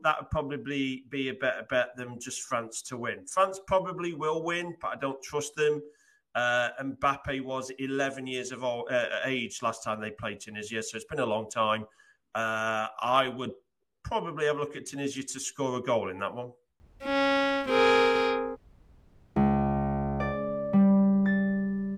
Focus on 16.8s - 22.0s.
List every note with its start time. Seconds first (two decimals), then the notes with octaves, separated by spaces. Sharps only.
17.05 C#4
17.69 C4 G#4 A#4
19.36 C#2
20.20 D5
20.73 G3
21.26 A6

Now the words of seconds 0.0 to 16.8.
That would probably be a better bet than just France to win. France probably will win, but I don't trust them. Uh, Mbappe was 11 years of old, uh, age last time they played Tunisia, so it's been a long time. Uh, I would probably have a look at Tunisia to score a goal in that one.